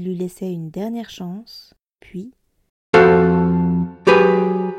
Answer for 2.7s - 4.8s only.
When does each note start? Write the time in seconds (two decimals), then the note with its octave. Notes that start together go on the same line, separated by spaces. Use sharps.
2.94 F2 F#4 A4 C5 F5
4.07 F#3 G4 G#4 B4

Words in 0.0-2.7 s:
lui laissait une dernière chance, puis